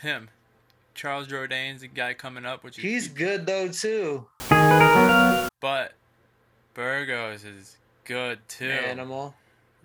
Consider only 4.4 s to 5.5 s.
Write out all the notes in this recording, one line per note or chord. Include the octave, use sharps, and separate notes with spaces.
D#3 G#4
B4
A#4
F#3 B3
F5